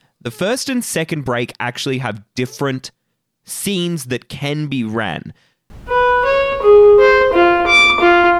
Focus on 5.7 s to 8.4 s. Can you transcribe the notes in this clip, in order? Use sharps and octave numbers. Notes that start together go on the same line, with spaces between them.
B4
C#5
G#4
C5
F4
D6
F4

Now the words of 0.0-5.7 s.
The first and second break actually have different scenes that can be ran.